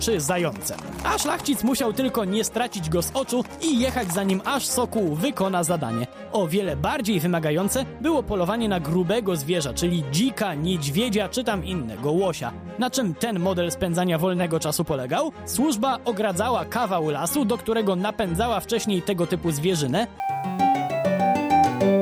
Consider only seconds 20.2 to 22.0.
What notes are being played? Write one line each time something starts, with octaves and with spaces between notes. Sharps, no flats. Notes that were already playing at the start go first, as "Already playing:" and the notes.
Already playing: G5
C#3
F#3
C#4 G5
C#3 F#5
C#3 E5
F#3 D5
B3 G5
D4 A5
E2 G5
B2 B4
G3 D5